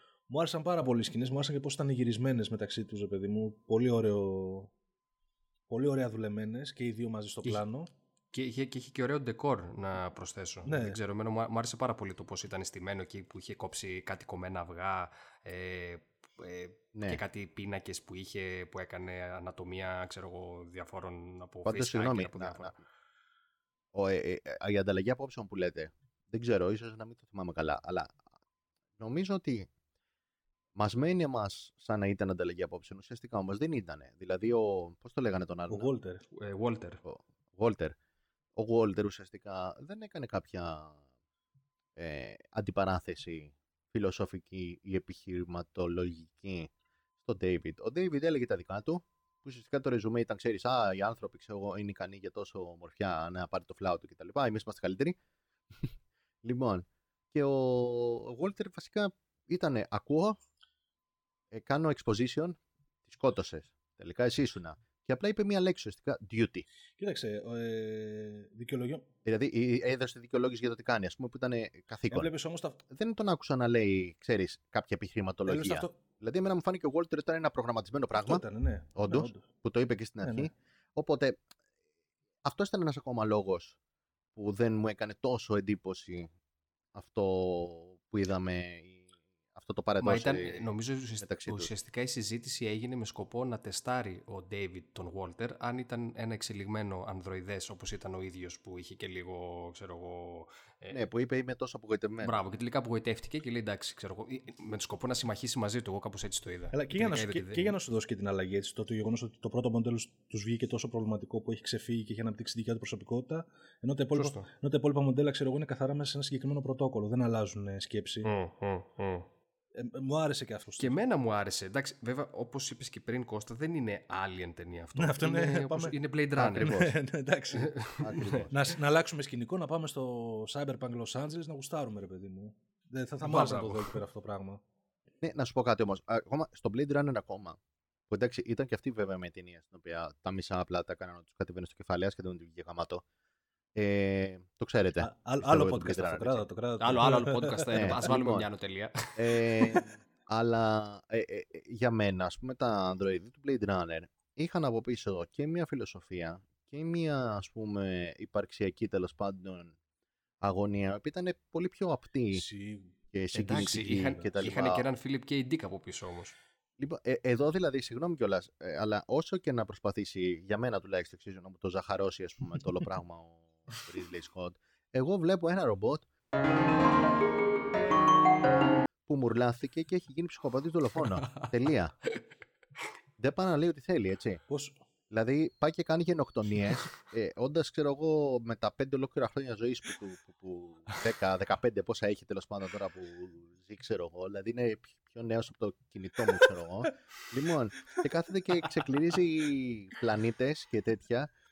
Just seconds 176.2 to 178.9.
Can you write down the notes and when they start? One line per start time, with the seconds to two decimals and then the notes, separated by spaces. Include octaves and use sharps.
176.33 C#3 D#5
176.44 D#3
176.50 A#4
176.56 F3
176.68 C4 A#4
176.80 A#3
176.85 C6
176.92 A#3
177.03 D#5
177.21 G#4
177.38 G#4
177.56 G#4
177.74 F#3 D#5
177.90 D#3 C#6
178.08 C#6
178.25 F#5
178.44 C#3 C5
178.61 C3 D#4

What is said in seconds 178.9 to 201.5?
που μουρλάθηκε και έχει γίνει ψυχοπαθή δολοφόνο. Τελεία. Δεν πάει να λέει ό,τι θέλει, έτσι. Πώς... Δηλαδή πάει και κάνει γενοκτονίες, ε, όντας ξέρω εγώ με τα πέντε ολόκληρα χρόνια ζωής που, που, που 10-15 πόσα έχει τέλος πάντων τώρα που ζει, ξέρω εγώ. Δηλαδή είναι πιο νέος από το κινητό μου, ξέρω εγώ. λοιπόν, και κάθεται και ξεκληρίζει πλανήτες και τέτοια,